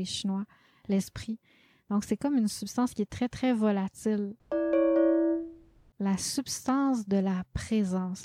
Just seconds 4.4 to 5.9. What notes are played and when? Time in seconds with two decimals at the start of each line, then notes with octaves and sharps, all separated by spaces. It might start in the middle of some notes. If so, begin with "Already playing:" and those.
4.52 E4 D5
4.73 E4 C#5
4.96 E4 D5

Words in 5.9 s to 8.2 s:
La substance de la présence,